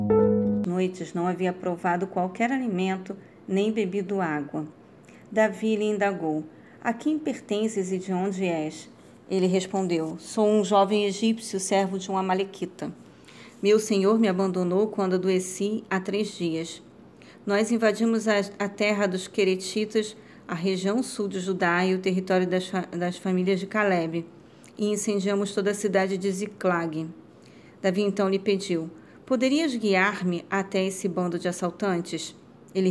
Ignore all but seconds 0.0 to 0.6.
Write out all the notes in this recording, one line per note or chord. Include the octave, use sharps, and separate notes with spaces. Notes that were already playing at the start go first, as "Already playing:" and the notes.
Already playing: G#2
A4
G#3 B4
G#3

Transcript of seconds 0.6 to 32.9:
noites não havia provado qualquer alimento nem bebido água. Davi lhe indagou: A quem pertences e de onde és? Ele respondeu: Sou um jovem egípcio, servo de um Amalequita. Meu senhor me abandonou quando adoeci há três dias. Nós invadimos a, a terra dos Queretitas, a região sul de Judá e o território das, das famílias de Caleb, e incendiamos toda a cidade de Ziclag. Davi então lhe pediu: Poderias guiar-me até esse bando de assaltantes? Ele